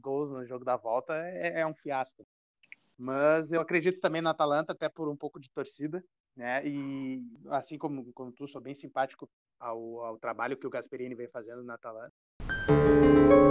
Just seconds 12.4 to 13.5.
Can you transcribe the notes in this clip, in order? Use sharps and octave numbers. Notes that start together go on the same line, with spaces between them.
G6
D2
G#3
C4
E4
C#5